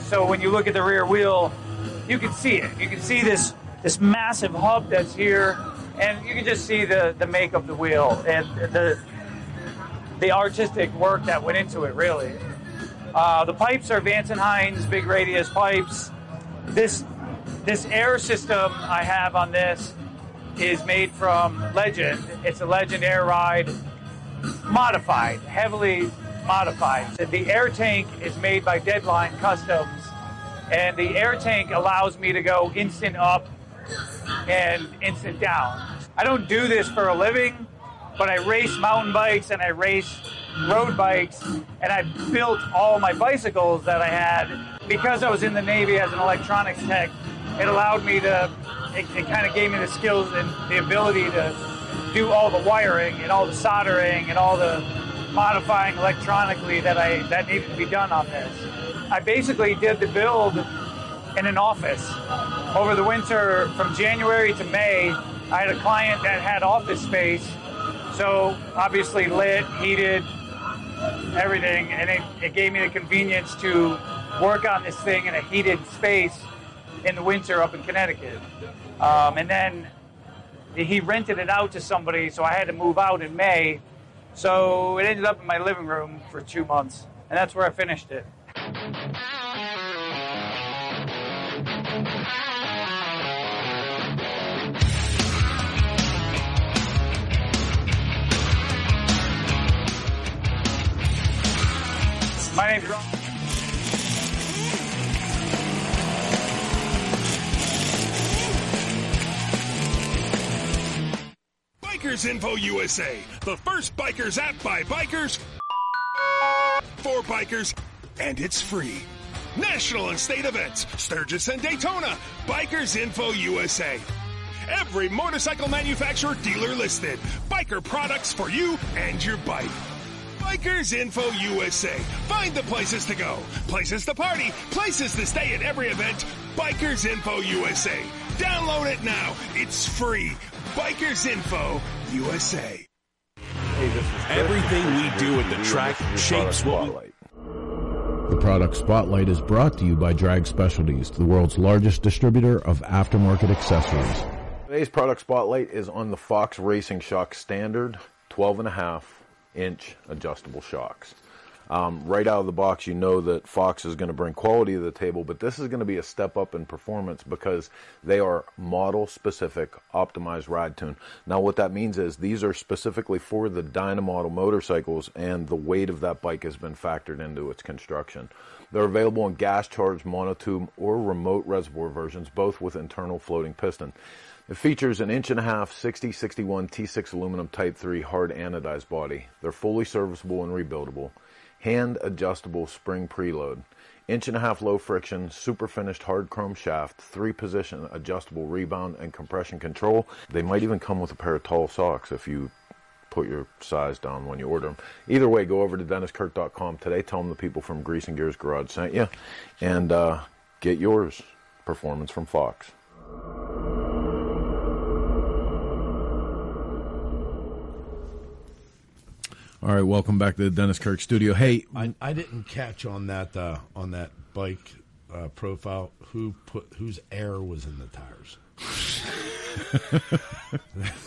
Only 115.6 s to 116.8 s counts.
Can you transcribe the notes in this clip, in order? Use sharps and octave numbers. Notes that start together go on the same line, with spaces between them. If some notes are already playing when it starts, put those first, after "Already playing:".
Already playing: D6
B5
F#6
C#5 F#6
G#5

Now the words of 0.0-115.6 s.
So when you look at the rear wheel, you can see it. You can see this this massive hub that's here, and you can just see the the make of the wheel and the the artistic work that went into it. Really, uh, the pipes are Vance and Hines big radius pipes. This this air system I have on this is made from Legend. It's a Legend Air Ride modified, heavily modified. The air tank is made by Deadline Customs, and the air tank allows me to go instant up and instant down. I don't do this for a living, but I race mountain bikes and I race road bikes, and I built all my bicycles that I had because I was in the Navy as an electronics tech. It allowed me to, it, it kind of gave me the skills and the ability to do all the wiring and all the soldering and all the modifying electronically that I that needed to be done on this. I basically did the build in an office over the winter from January to May. I had a client that had office space, so obviously lit, heated, everything, and it, it gave me the convenience to work on this thing in a heated space in the winter up in Connecticut. Um, and then he rented it out to somebody, so I had to move out in May. So it ended up in my living room for two months, and that's where I finished it. My name's Ron. Bikers Info USA, the first bikers app by bikers,